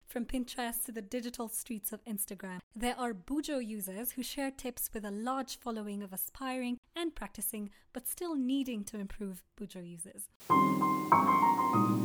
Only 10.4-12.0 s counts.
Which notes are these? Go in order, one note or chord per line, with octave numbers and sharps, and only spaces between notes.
F2 D#3 G3 C#4 C6
C6
G2 F3 G#3 C4 C#6
C6
A#5
C6
C2 A#2 G#3 C4 D#4 D#6